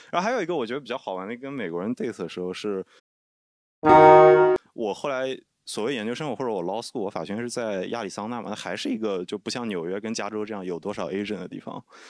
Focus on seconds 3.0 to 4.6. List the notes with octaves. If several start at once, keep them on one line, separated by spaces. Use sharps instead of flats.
D#3 D#4 F#4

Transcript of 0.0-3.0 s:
然后还有一个我觉得比较好玩的，跟美国人 date 的时候，是